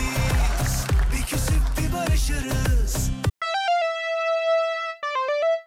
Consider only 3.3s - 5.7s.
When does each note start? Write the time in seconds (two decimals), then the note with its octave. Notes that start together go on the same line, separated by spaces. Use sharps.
3.42 E5
3.54 G5
3.68 F5
3.82 E5
5.03 D5
5.15 C5
5.28 D5
5.42 E5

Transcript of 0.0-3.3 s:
Bir küsüp bir barışırız